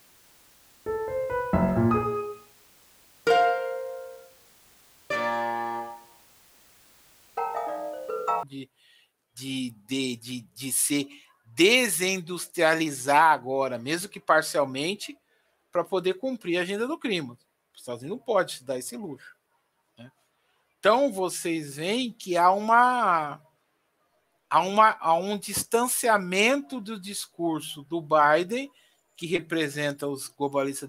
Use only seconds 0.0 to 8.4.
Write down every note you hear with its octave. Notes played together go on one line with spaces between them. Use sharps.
A4
C5
B4
F#1 E5
A#2
G#4 D#6
A#4 C5 F5
A#2 D5
A#4 C#5 F#5 G5 A5 A#5
D5 E5 F5 G#5 D#6
D#4 D5 F5
C5
A4 B4
D#5 F5 G#5 A#5 C#6 E6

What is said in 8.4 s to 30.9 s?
de, de, de, de, de se desindustrializar agora, mesmo que parcialmente, para poder cumprir a agenda do clima. Os Estados Unidos não pode se dar esse luxo. Né? Então vocês veem que há uma há, uma, há um distanciamento do discurso do Biden, que representa os globalistas